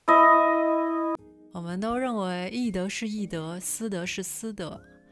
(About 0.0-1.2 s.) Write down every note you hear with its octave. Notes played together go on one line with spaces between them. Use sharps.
E4 D#5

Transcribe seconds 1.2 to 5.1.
我们都认为艺德是艺德，私德是私德。